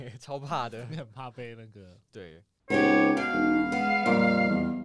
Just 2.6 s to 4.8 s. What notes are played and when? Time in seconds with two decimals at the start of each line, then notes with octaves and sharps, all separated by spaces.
2.70 C#2 B3 C4 D#4 G4 C#5
3.17 B2 F5
3.32 E1 D#4
3.72 G#3 B3
4.06 F2 A#2 G3
4.50 E2